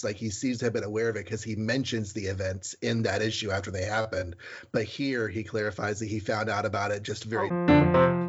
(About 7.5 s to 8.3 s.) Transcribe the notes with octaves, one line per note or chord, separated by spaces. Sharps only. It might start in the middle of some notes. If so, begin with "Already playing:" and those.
Already playing: F3
D3 D4
F3
C3 C4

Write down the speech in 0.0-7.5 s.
Like he seems to have been aware of it because he mentions the events in that issue after they happened. But here he clarifies that he found out about it just very Oh.